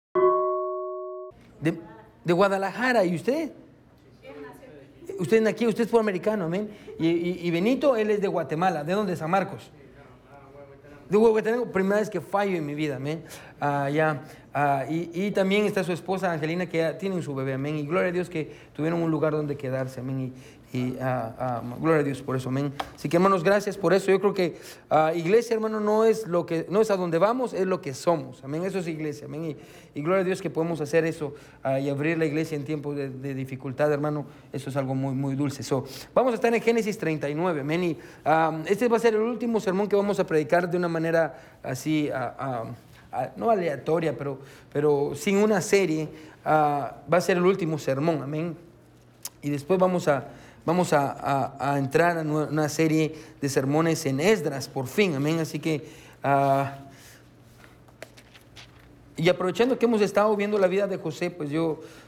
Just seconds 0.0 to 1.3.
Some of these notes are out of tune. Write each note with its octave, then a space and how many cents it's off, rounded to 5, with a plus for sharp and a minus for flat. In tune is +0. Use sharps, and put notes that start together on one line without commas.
F#4 +0 D#5 +0 C#6 +0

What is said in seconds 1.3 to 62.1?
de México. De, Guadalajara, ¿y usted? Usted es aquí, usted es americano, amén. Y, y, Benito, él es de Guatemala, ¿de dónde? San Marcos. De Huehuetenango, primera vez que fallo en mi vida, amén. Ah, ya. Ah, y, también está su esposa Angelina, que ya tienen su bebé, amén. Y gloria a Dios que tuvieron un lugar donde quedarse, amén. Y, ah, gloria a Dios por eso, amén. Así que hermanos, gracias por eso. Yo creo que iglesia, hermano, no es lo que, no es a donde vamos, es lo que somos, amén. Eso es iglesia, amén. Y, gloria a Dios que podemos hacer eso y abrir la iglesia en tiempos de, dificultad, hermano. Eso es algo muy, muy dulce. So, vamos a estar en Génesis 39, amén. Y este va a ser el último sermón que vamos a predicar de una manera así, no aleatoria, pero, pero sin una serie, va a ser el último sermón, amén. Y después vamos a, vamos a, entrar a una serie de sermones en Esdras, por fin, amén. Así que, y aprovechando que hemos estado viendo la vida de José, pues yo